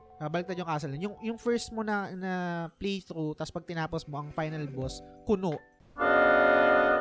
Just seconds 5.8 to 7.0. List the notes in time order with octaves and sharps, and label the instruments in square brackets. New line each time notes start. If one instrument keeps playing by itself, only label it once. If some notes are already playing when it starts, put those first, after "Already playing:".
[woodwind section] F#2 C#3 B3 D4 D#5 F5